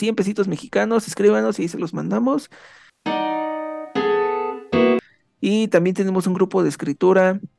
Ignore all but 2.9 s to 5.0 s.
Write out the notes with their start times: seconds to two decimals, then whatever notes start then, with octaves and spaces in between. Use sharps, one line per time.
3.06 D#4 D5 F#5
3.95 B3 G#4 A4
4.72 A#3 B3 E4 F#4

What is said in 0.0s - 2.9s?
100 pesitos mexicanos, escríbanos y se los mandamos.